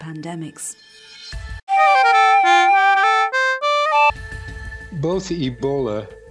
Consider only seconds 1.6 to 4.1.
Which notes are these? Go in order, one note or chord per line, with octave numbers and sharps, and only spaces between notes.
G5
D#5
D5
C5
A#4
A4
F4
G4
G4
A4
C5
D5
D#5
D5 A5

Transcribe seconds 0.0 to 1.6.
pandemics.